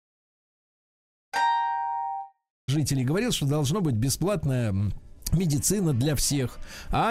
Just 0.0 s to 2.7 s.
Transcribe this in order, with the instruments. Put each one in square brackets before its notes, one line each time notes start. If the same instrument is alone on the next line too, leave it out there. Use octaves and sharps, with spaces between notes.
[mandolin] G5 A#5